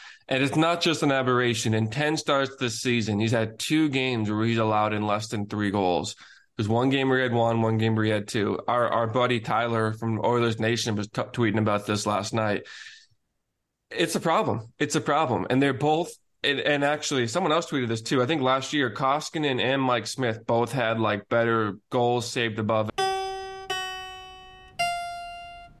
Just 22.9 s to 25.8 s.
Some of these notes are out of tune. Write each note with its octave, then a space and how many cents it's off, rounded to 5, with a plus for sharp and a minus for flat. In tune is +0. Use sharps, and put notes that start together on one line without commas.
G4 -40
F#4 +20
F5 -5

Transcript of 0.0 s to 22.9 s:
And it's not just an aberration. In 10 starts this season, he's had two games where he's allowed in less than three goals. There's one game where he had one, one game where he had two. Our our buddy Tyler from Oilers Nation was t- tweeting about this last night. It's a problem. It's a problem, and they're both. And, and actually, someone else tweeted this too. I think last year, Koskinen and Mike Smith both had like better goals saved above